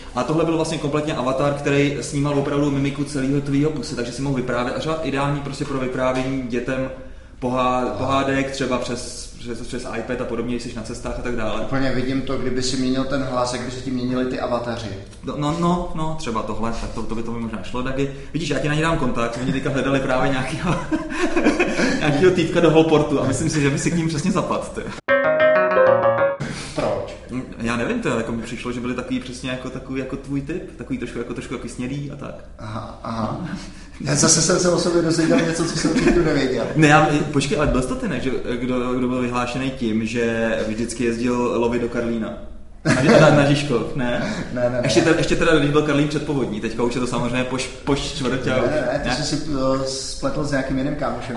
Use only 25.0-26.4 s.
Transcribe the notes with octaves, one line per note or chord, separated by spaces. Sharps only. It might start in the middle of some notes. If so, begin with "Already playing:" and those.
C4 C#5
D#3 D#5
C4 D#5
F#3
F#3
C5
A#2 C#5
A#2 C#5
D#3 C#5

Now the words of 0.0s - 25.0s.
A tohle byl vlastně kompletně avatar, který snímal opravdu mimiku celého tvýho puse, takže si mohl vyprávět a třeba ideální prostě pro vyprávění dětem pohádek třeba přes přes, přes iPad a podobně, jsi na cestách a tak dále. Úplně vidím to, kdyby si měnil ten hlas, jak by se ti měnili ty avataři. No, no, no, no třeba tohle, tak to, to by to by možná šlo taky. Vidíš, já ti na ně dám kontakt, oni teďka hledali právě nějakého, nějakého týpka do Holportu a myslím si, že by si k ním přesně zapadl.